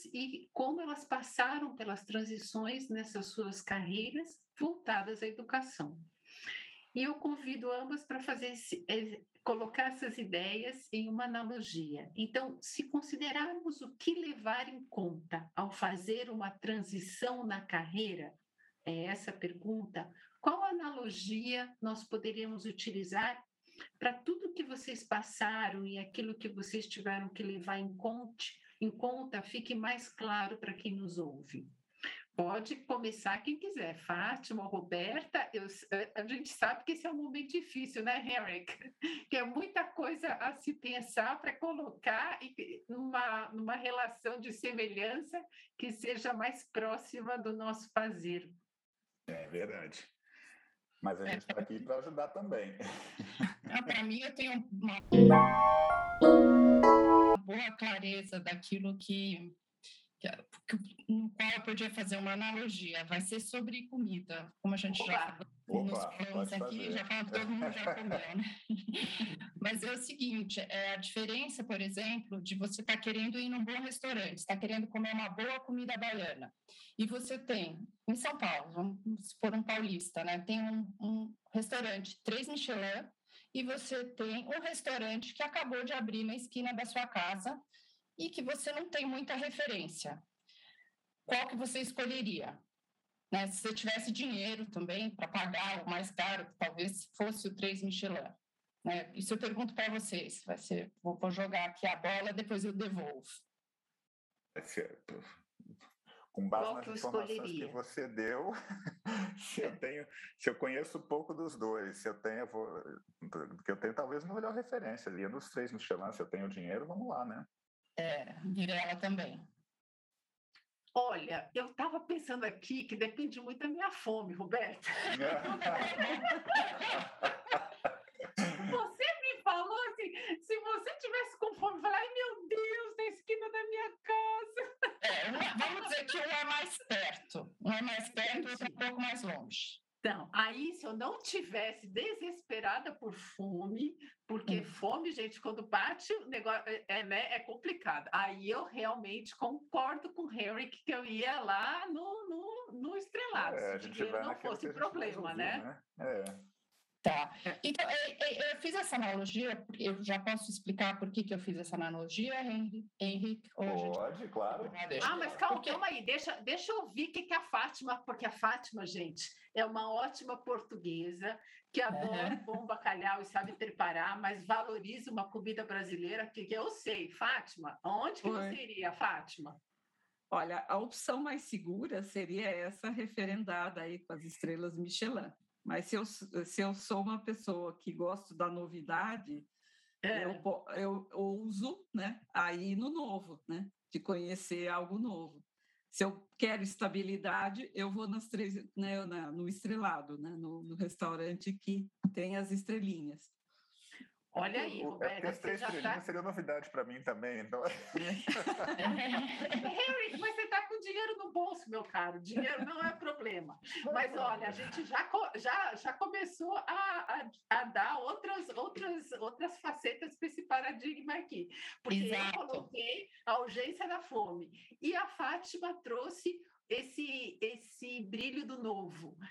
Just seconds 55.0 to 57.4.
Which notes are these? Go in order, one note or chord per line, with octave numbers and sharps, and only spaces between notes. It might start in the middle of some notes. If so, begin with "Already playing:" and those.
C#3 G3 A#3 B3 F4
D#5 G5 A5 C6 C#6
F5
B3 D#4 E4 C#5 D#5 F5
E4 A4 C#5 E5 G#5 B5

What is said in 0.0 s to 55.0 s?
e como elas passaram pelas transições nessas suas carreiras voltadas à educação. E eu convido ambas para fazer esse, é, colocar essas ideias em uma analogia. Então, se considerarmos o que levar em conta ao fazer uma transição na carreira, é essa pergunta, qual analogia nós poderíamos utilizar para tudo que vocês passaram e aquilo que vocês tiveram que levar em em conta fique mais claro para quem nos ouve? Pode começar quem quiser. Fátima, Roberta, eu, a gente sabe que esse é um momento difícil, né, Henrik? Que é muita coisa a se pensar para colocar numa, numa relação de semelhança que seja mais próxima do nosso fazer. É verdade. Mas a gente está aqui para ajudar também. Para mim, eu tenho uma